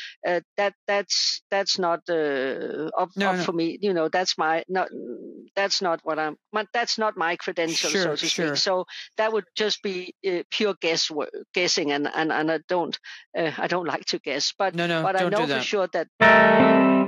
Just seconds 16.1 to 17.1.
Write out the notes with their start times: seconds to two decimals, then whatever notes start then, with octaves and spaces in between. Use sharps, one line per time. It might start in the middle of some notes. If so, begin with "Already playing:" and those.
16.22 G3 A3 A4 A#4 D#5
16.60 C4 E5 E6